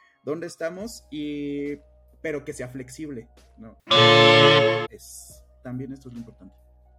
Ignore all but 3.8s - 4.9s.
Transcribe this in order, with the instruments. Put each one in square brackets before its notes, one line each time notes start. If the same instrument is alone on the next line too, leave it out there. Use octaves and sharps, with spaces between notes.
[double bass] A#2 [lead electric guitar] D3 [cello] F4 A4 [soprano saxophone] C#5